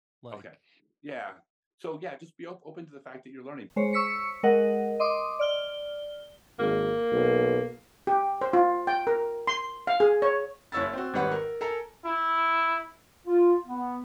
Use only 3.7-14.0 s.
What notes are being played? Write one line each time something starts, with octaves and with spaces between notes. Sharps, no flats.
G#3 C5 C#5
C#6 E6 B6 C#7
G#3 A#4 D#5 F#5
D#5 C6 D6 D#6
D5 F6 G7
G#1 A#3
B1
G4
C5
F4
G5
A#4
C6
F5
G#4
C#5
F#1 E4 C#5 E6 A6
C4 F#4
G#1 D#3 G3 B4 C#5 F#5
A#4
A4 A#4 G#5 A#5
E4
F4
B3